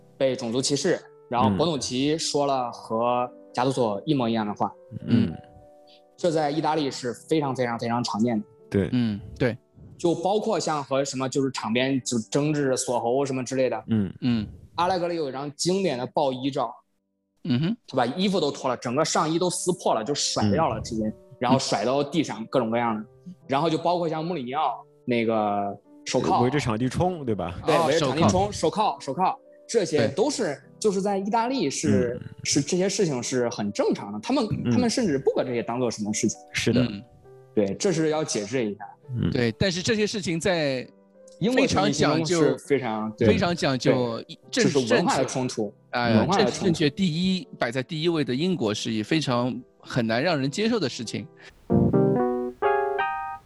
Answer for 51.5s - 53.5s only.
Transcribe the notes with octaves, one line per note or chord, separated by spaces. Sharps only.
C#2 G2 A#2 F3 A#3
C3 D#3 G3
B3 F#4
G4 G#4 C#5 F5 G#5
G5 A#5 D#6